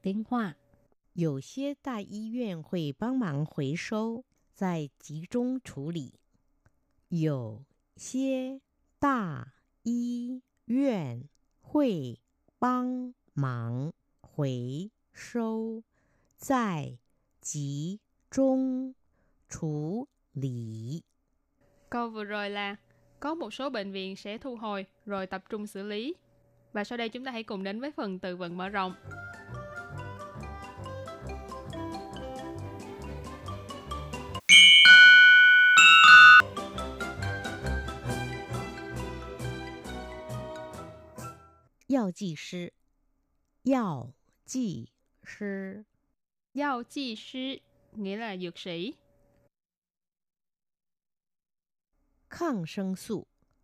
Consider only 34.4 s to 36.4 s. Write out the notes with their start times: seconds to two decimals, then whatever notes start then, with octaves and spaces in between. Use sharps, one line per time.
34.49 C#7 D7 F#7 G7
34.85 F#6
35.77 E6 E7 F7
36.04 D#6 F#6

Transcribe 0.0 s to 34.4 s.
tiếng Hoa. 有些大医院会帮忙回收，再集中处理。有些大医院会帮忙回收，再集中处理。Câu vừa rồi là có một số bệnh viện sẽ thu hồi rồi tập trung xử lý. Và sau đây chúng ta hãy cùng đến với phần từ vựng mở rộng.